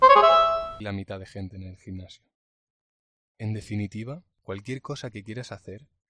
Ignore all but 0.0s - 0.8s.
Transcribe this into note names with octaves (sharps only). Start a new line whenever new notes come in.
C5
C#5
G#4
E5